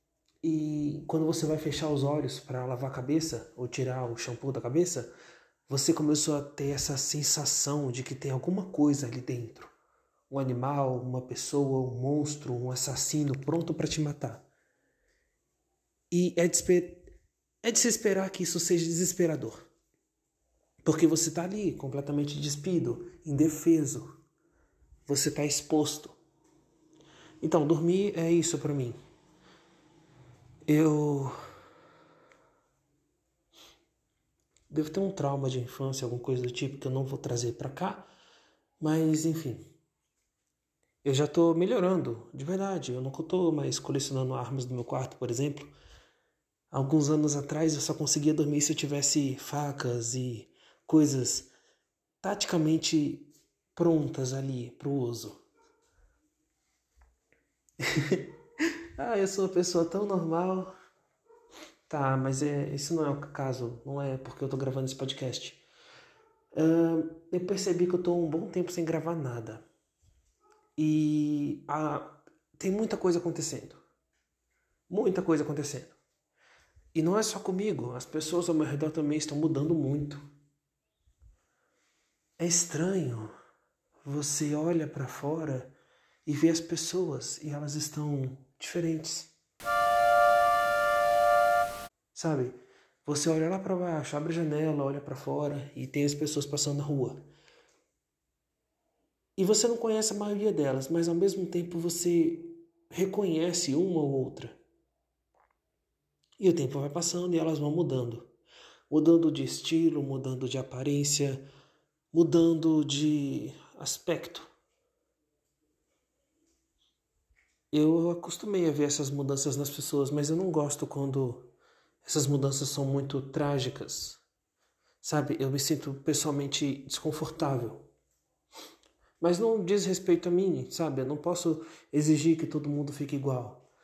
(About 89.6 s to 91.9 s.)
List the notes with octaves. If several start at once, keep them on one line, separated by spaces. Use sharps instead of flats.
D5 F5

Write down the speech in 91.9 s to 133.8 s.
sabe? Você olha lá para baixo, abre a janela, olha para fora e tem as pessoas passando na rua. E você não conhece a maioria delas, mas ao mesmo tempo você reconhece uma ou outra. E o tempo vai passando e elas vão mudando. Mudando de estilo, mudando de aparência, mudando de aspecto. Eu acostumei a ver essas mudanças nas pessoas, mas eu não gosto quando essas mudanças são muito trágicas. Sabe, eu me sinto pessoalmente desconfortável. Mas não diz respeito a mim, sabe? Eu não posso exigir que todo mundo fique igual.